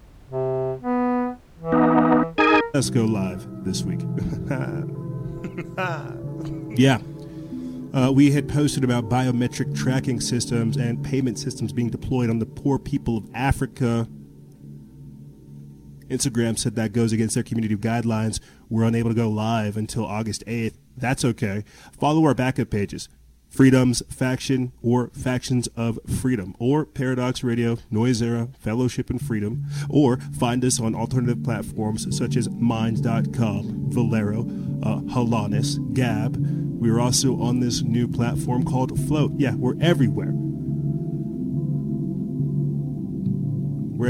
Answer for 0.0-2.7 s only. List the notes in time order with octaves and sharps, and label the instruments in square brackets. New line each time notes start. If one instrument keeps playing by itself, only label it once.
[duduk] C3
B3
E3
[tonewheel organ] B3 D#4
[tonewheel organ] D#4 G#4 G#5 [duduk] A#4